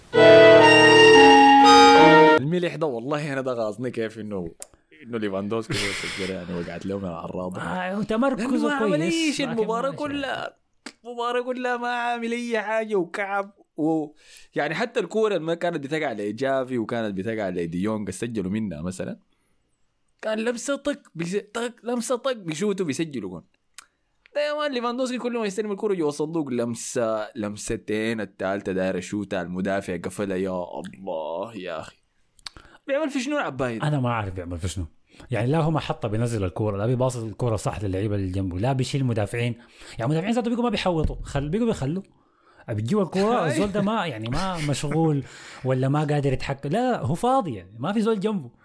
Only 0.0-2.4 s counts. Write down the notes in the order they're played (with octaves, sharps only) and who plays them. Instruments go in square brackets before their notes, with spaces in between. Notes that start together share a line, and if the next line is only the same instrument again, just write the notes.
[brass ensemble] A#2 D#3 A4 [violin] B4 E5
[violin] A#5 F7
[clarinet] C#4
[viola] A#4 [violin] D#6 G6
[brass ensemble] E3 A#5 [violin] D#4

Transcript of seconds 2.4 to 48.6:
الملح ده والله أنا ده غاصني كيف إنه إنه ليفاندوسكي هو السجل يعني وقعت له من العارضة آه لأنه تمركزه ما كويس عمل إيش لكن المباراة كلها المباراة كلها ما عامل أي حاجة وكعب و يعني حتى الكورة اللي ما كانت بتقع لجافي وكانت بتقع لديونج سجلوا منها مثلا. كان لمسه طق بيس... طق لمسه طق بيشوتوا بيسجلوا جون. ده يا man ليفاندوسكي كل ما يستلم الكورة جوا الصندوق لمسة لمستين الثالثه دايرة شوتها المدافع قفلها. يا الله يا أخي. بيعمل في شنو العباية ده؟ أنا ما أعرف بيعمل في شنو. يعني لا هو ما حطه بينزل الكورة لا بيباص الكورة صح للعيبة اللي جنبه لا بيشيل مدافعين يعني المدافعين ذاته بيقوا ما بيحوطوا خل بيقوا بيخلوا. بتجيب الكورة الزول ده ما يعني ما مشغول ولا ما قادر يتحكم. لا هو فاضي يعني ما في زول جنبه.